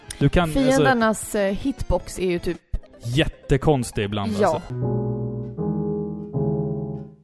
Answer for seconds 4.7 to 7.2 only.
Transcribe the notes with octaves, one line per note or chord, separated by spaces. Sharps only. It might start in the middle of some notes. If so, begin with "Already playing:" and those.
Already playing: B2
B1 A#2 G#3 C#4
E2 D#3 G#3
D#2 C#3 E3 G#3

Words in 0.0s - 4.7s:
Du kan... Alltså, Fiendernas eh, hitbox är ju typ jättekonstig ibland Ja, alltså.